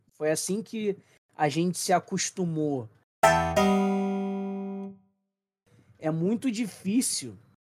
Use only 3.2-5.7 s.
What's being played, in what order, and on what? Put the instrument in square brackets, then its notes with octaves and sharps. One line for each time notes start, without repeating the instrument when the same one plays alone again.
[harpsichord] E2 B3 C6 [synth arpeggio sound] E5 G5 A5
[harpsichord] G3 B3 F5 [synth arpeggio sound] D#5